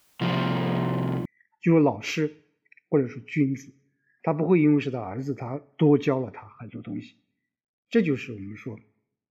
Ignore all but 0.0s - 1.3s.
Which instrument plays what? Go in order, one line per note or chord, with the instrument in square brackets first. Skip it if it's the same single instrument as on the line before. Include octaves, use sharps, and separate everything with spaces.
[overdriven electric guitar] C2 F3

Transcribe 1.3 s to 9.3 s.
就是老师或者说君子，他不会因为是他儿子，他多教了他很多东西。这就是我们说